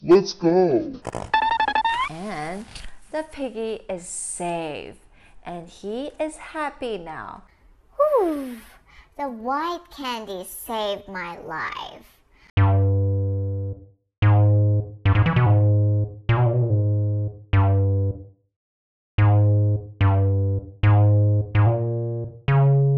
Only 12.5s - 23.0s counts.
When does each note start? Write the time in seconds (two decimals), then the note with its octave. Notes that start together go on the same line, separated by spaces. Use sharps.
12.57 G2
14.22 G#2
15.05 G2
15.15 G#2
15.26 E3
15.36 B2
15.46 G#2
16.29 A#2
16.37 B2
16.46 A#2
16.53 B2
16.62 A#2
16.70 G#2
17.53 G2
19.18 G#2
20.01 G2
20.83 G#2
21.55 G#2
21.66 A#2
22.48 C#3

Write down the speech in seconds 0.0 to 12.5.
Let's go. and the piggy is safe and he is happy now. Whew, the white candy saved my life.